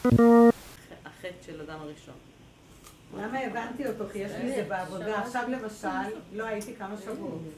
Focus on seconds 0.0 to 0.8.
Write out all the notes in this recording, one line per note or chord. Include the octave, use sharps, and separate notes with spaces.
B3
A#2
A#3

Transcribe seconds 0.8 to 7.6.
החטא של אדם הראשון. למה הבנתי אותו? כי יש לי את זה בעבודה. עכשיו למשל, לא הייתי כמה שבועות,